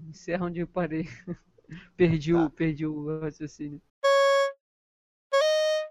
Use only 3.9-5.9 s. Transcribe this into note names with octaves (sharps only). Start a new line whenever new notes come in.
C#5
C#5
D#5